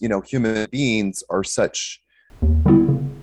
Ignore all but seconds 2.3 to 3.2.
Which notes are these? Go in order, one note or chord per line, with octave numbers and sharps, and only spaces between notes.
D#2
D3 G3 B3 E4
C#3